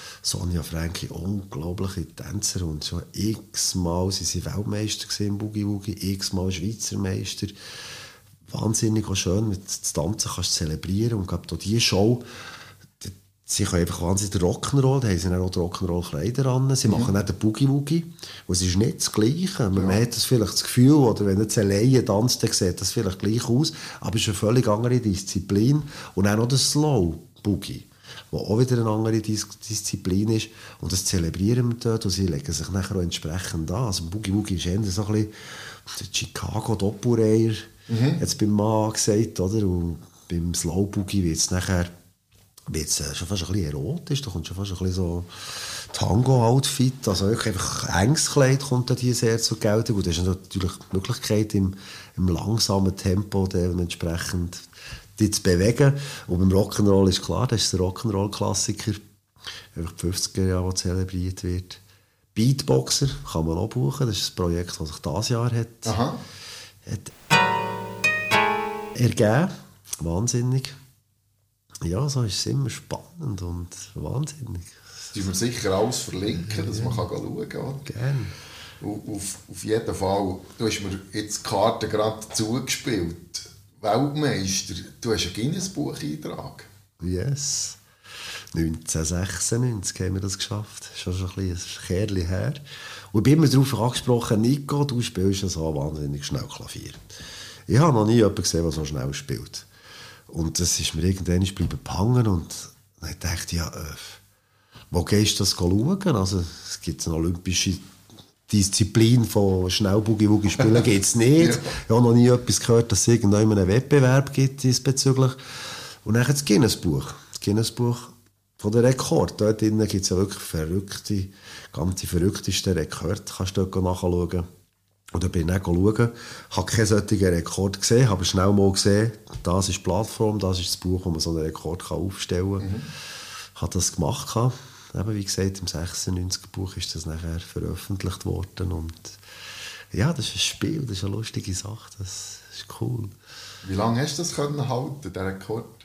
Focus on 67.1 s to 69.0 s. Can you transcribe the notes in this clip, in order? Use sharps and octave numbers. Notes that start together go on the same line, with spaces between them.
A2 F#3 G3 B4 A#5
D#5
G#3 A3 E4 C#5